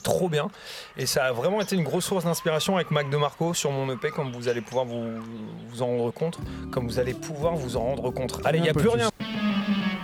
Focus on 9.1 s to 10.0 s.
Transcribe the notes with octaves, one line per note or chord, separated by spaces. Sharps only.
A3
G#3
G3
G#3
G3
F#3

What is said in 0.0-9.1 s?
trop bien. Et ça a vraiment été une grosse source d'inspiration avec Mac DeMarco sur mon EP, comme vous allez pouvoir vous, vous en rendre compte. Comme vous allez pouvoir vous en rendre compte. Allez, il n'y a plus rien,